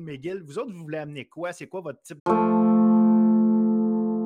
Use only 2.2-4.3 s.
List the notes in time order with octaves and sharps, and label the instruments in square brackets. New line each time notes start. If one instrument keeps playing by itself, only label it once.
[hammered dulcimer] F3 A3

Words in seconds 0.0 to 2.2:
de McGill. Vous autres, vous voulez amener quoi? C'est quoi votre type